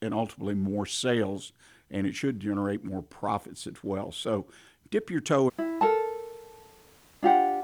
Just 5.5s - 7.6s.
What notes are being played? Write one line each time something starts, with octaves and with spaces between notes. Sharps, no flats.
E4
A4 A#4 A5
D4 F4 G4 F#5